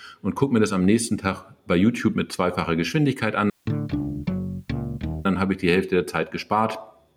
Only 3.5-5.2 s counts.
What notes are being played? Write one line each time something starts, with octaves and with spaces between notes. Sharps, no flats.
A2 D3
D#1 C#2 D4
F#1 F#3
C#2 A#2
D#1 D#2